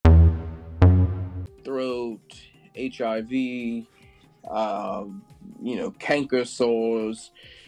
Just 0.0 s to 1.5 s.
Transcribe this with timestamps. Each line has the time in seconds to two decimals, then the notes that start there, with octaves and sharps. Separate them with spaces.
0.05 E2
0.82 F#2